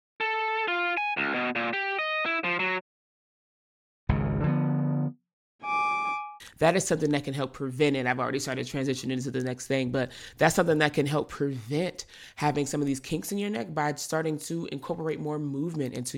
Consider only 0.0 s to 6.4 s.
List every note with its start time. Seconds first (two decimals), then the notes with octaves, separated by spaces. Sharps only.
0.21 A4
0.68 F4
0.97 G#5
1.17 C#2
1.34 B2
1.56 A#2
1.73 G4
1.99 D#5
2.25 E4
2.44 F3
2.59 F#3
4.09 G#1 C#2 C#3
4.44 D3 F3 G#3 B3
5.64 G#5 D6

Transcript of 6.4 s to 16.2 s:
That is something that can help prevent it. I've already started transitioning into the next thing, but that's something that can help prevent having some of these kinks in your neck by starting to incorporate more movement into